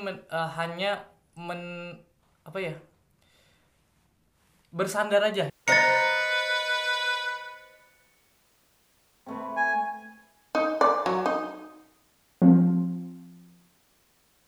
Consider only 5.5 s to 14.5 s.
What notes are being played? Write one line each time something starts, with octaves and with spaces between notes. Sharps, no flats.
B4 C5 D#5 A#5 A6 C#7
C3 A3 B4
G#5
D#4
D5
F#3
D#4
F3 C4